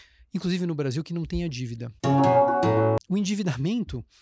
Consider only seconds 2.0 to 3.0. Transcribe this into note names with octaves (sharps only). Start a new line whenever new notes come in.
C#3 C#4
F#3
B2
C#4
F#4
A2 F#3
F#3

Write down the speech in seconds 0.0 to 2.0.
inclusive no Brasil, que não tenha dívida.